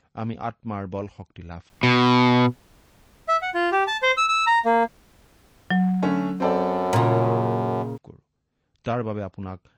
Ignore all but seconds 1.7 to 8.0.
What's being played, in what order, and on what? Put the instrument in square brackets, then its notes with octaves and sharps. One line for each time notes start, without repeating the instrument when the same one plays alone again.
[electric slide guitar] B2
[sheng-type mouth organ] E5
F#5
F4
G4
A5
C5
E6
E6
A#5
A#3
[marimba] F#3
[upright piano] D3 A3 C#4
[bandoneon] F#2 [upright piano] C4 A4 D5
[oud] A#2 C#3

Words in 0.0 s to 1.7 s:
আমি আত্মাৰ বল শক্তি লাভ